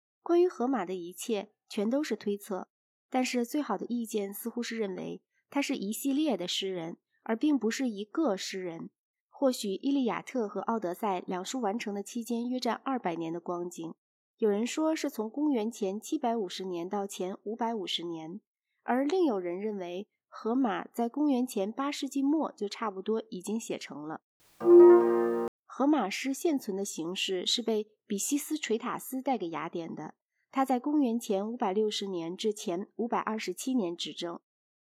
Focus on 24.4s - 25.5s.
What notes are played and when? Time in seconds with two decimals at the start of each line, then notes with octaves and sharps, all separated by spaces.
24.60 A#2 F3 G4
24.70 F4
24.79 D#4
24.89 F4
25.00 G4